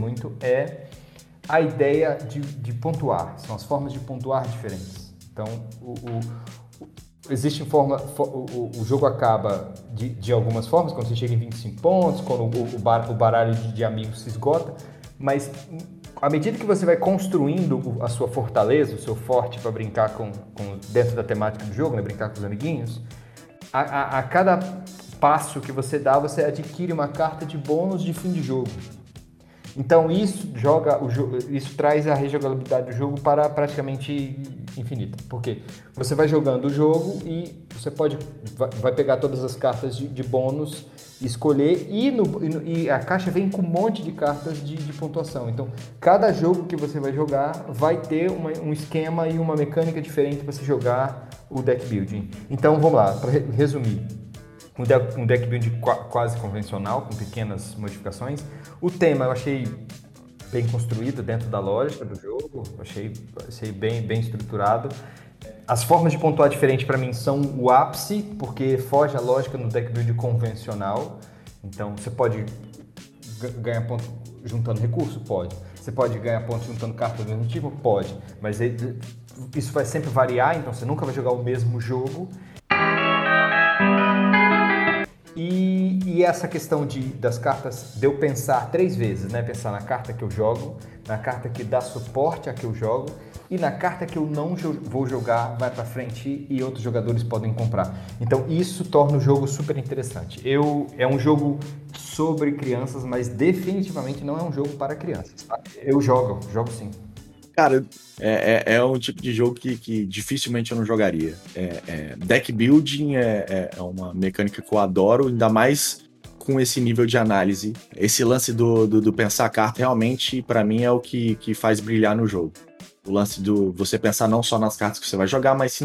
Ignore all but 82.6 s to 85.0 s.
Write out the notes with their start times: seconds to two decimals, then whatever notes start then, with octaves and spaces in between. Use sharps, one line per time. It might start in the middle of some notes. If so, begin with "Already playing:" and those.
82.71 E3 G#3 C#4 G4
82.97 C#5 E5
83.25 D#5 G5
83.52 E5 G#5
83.80 G3 B3
83.98 B4 D#5
84.33 G#4 B4
84.51 E4 G#4
84.70 G4
84.87 G3 E4